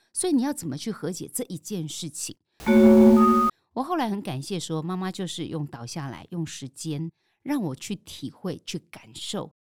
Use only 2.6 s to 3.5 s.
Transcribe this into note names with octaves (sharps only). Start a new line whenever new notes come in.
A3 A#3 F#4 C#5
D#6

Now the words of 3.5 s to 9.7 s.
我后来很感谢，说妈妈就是用倒下来，用时间让我去体会、去感受，